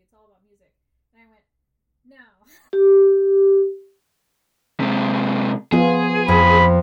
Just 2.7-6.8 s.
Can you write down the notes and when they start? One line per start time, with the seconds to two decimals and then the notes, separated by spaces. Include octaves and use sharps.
2.73 G4
4.80 C3 G#3
5.72 F3 B3 F4 G#4
6.28 F2 B5